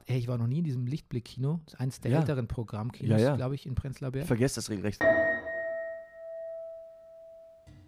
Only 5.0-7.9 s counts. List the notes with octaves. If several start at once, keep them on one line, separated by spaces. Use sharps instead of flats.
E5 A#6